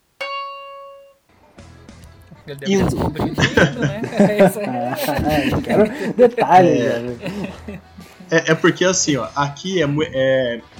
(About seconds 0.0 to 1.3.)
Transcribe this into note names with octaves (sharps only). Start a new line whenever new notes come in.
C#5